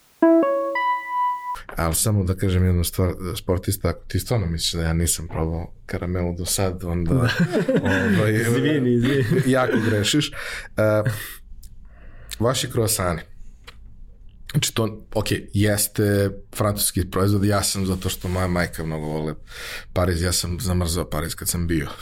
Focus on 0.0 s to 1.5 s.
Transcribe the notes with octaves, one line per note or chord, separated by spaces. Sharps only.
E4
C#5
B5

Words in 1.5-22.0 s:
Ali samo da kažem jednu stvar, sportista, ako ti stvarno misliš da ja nisam probao karamelu do sad, onda ovaj, Izvini, izvini. jako grešiš. Uh, vaši kroasani. Znači to, ok, jeste francuski proizvod, ja sam zato što moja majka mnogo vole Pariz, ja sam zamrzao Pariz kad sam bio.